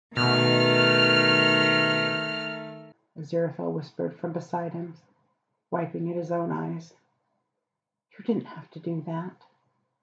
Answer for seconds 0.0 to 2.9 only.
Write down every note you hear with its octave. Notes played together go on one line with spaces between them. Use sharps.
B2 D#3 A3 F6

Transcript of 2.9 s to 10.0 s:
Aziraphale whispered from beside him, wiping at his own eyes. "You didn't have to do that."